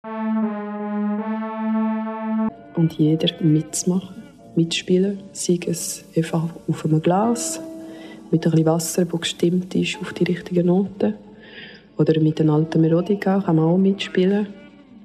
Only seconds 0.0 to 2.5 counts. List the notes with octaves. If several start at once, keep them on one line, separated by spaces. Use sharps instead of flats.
A3
G#3
G#3
A3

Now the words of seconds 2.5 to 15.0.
und jeder mitzumachen, mitzuspielen. Sei es einfach auf einem Glas, mit ein Wasser, das gestimmt ist auf die richtigen Noten. Oder mit einer alten Melodika kann man auch mitspielen.